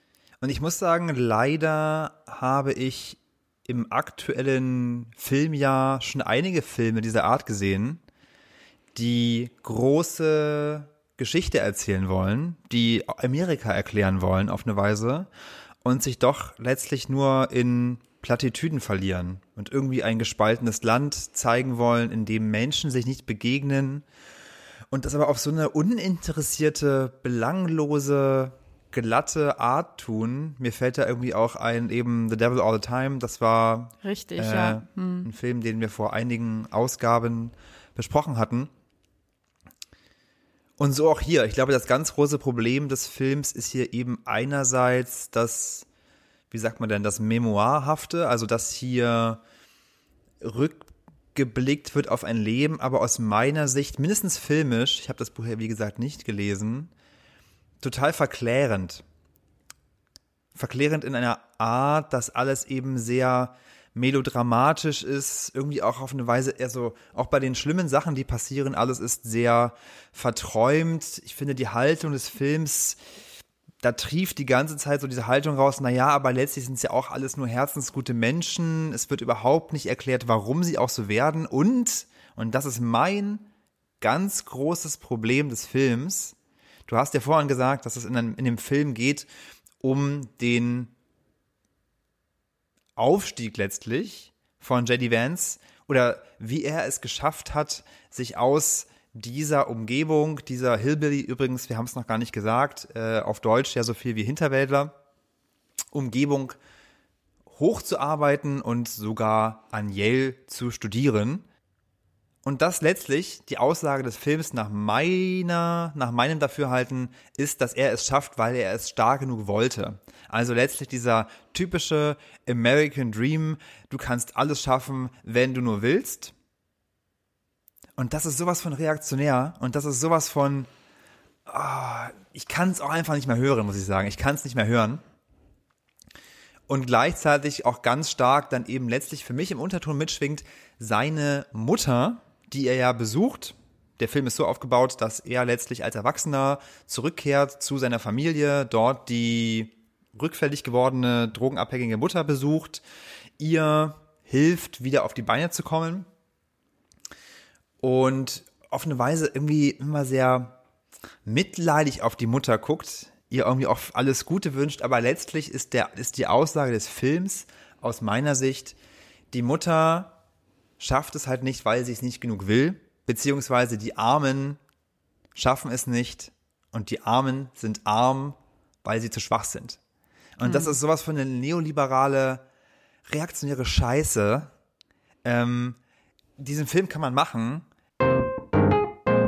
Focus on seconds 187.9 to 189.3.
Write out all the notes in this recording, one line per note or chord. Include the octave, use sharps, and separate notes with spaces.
F2 C3 D#3 A#3 C5
G2 D#3 G#3 C4 A#4
G#4
A#2 F3 G#3 C4 C5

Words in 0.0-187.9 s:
Und ich muss sagen, leider habe ich im aktuellen Filmjahr schon einige Filme dieser Art gesehen, die große Geschichte erzählen wollen, die Amerika erklären wollen auf eine Weise und sich doch letztlich nur in Plattitüden verlieren und irgendwie ein gespaltenes Land zeigen wollen, in dem Menschen sich nicht begegnen und das aber auf so eine uninteressierte, belanglose, glatte Art tun. Mir fällt da irgendwie auch ein, eben The Devil All the Time. Das war Richtig, äh, ja. Hm. ein Film, den wir vor einigen Ausgaben besprochen hatten. Und so auch hier. Ich glaube, das ganz große Problem des Films ist hier eben einerseits das, wie sagt man denn, das Memoirhafte, also dass hier rück geblickt wird auf ein Leben, aber aus meiner Sicht, mindestens filmisch, ich habe das Buch ja wie gesagt nicht gelesen, total verklärend. Verklärend in einer Art, dass alles eben sehr melodramatisch ist, irgendwie auch auf eine Weise eher so, auch bei den schlimmen Sachen, die passieren, alles ist sehr verträumt. Ich finde die Haltung des Films da trieft die ganze Zeit so diese Haltung raus, na ja, aber letztlich sind es ja auch alles nur herzensgute Menschen. Es wird überhaupt nicht erklärt, warum sie auch so werden. Und, und das ist mein ganz großes Problem des Films. Du hast ja vorhin gesagt, dass es in, einem, in dem Film geht um den Aufstieg letztlich von JD Vance oder wie er es geschafft hat, sich aus dieser Umgebung, dieser Hillbilly übrigens, wir haben es noch gar nicht gesagt, äh, auf Deutsch ja so viel wie Hinterwäldler, Umgebung hochzuarbeiten und sogar an Yale zu studieren. Und das letztlich, die Aussage des Films nach meiner, nach meinem Dafürhalten, ist, dass er es schafft, weil er es stark genug wollte. Also letztlich dieser typische American Dream, du kannst alles schaffen, wenn du nur willst. Und das ist sowas von reaktionär und das ist sowas von, oh, ich kann es auch einfach nicht mehr hören, muss ich sagen. Ich kann es nicht mehr hören. Und gleichzeitig auch ganz stark dann eben letztlich für mich im Unterton mitschwingt seine Mutter, die er ja besucht. Der Film ist so aufgebaut, dass er letztlich als Erwachsener zurückkehrt zu seiner Familie, dort die rückfällig gewordene drogenabhängige Mutter besucht, ihr hilft, wieder auf die Beine zu kommen und auf eine Weise irgendwie immer sehr mitleidig auf die Mutter guckt, ihr irgendwie auch alles Gute wünscht, aber letztlich ist der, ist die Aussage des Films aus meiner Sicht, die Mutter schafft es halt nicht, weil sie es nicht genug will, beziehungsweise die Armen schaffen es nicht und die Armen sind arm, weil sie zu schwach sind. Und mhm. das ist sowas von eine neoliberale, reaktionäre Scheiße. Ähm, diesen Film kann man machen,